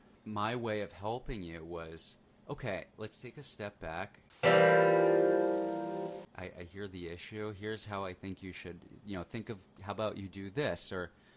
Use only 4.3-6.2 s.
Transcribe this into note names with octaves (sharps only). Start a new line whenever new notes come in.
E3 F3 G3 A#3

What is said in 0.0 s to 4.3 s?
my way of helping you was okay, let's take a step back.